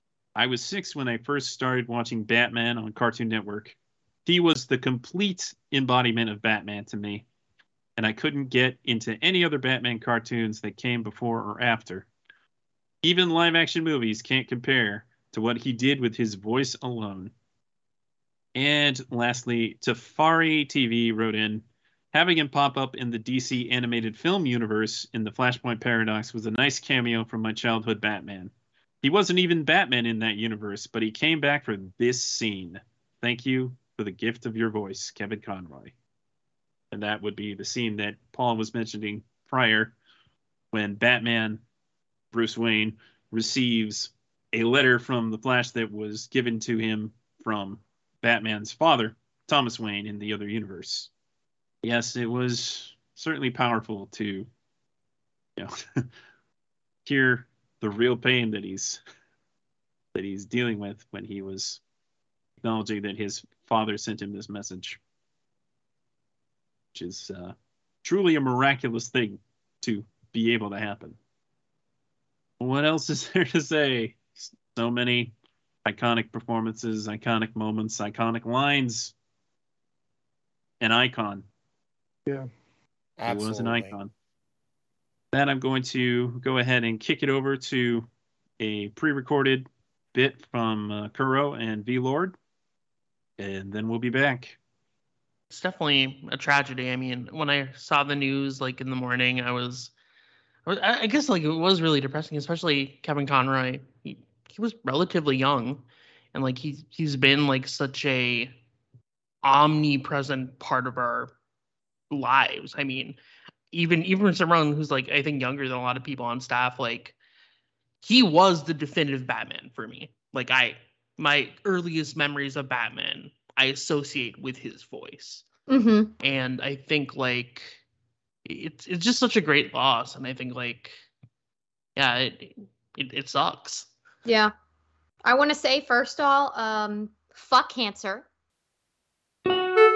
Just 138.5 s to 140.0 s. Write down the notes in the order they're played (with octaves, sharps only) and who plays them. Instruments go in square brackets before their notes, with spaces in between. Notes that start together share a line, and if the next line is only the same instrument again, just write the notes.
[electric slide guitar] F#4 F#5
[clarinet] A4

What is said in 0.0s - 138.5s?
I was six when I first started watching Batman on Cartoon Network. He was the complete embodiment of Batman to me, and I couldn't get into any other Batman cartoons that came before or after. Even live action movies can't compare to what he did with his voice alone. And lastly, Tafari TV wrote in, having him pop up in the DC animated film universe in the Flashpoint Paradox was a nice cameo from my childhood Batman. He wasn't even Batman in that universe, but he came back for this scene. Thank you for the gift of your voice, Kevin Conroy. And that would be the scene that Paul was mentioning prior when Batman, Bruce Wayne, receives a letter from the Flash that was given to him from Batman's father, Thomas Wayne, in the other universe. Yes, it was certainly powerful to you know hear the real pain that he's that he's dealing with when he was acknowledging that his father sent him this message which is uh, truly a miraculous thing to be able to happen what else is there to say So many iconic performances, iconic moments, iconic lines. An icon. Yeah. He was an icon. Then I'm going to go ahead and kick it over to a pre-recorded bit from uh, Kuro and V Lord, and then we'll be back. it's definitely a tragedy. I mean, when I saw the news like in the morning, I was, I was- I I guess like it was really depressing, especially Kevin Conroy. He he was relatively young, and like he he's been like such a omnipresent part of our lives. I mean, even even someone who's like I think younger than a lot of people on staff, like he was the definitive Batman for me. Like I my earliest memories of Batman I associate with his voice. Mm-hmm. And I think like it's it's just such a great loss. And I think like yeah, it it, it sucks. Yeah. I want to say first of all, um, fuck cancer.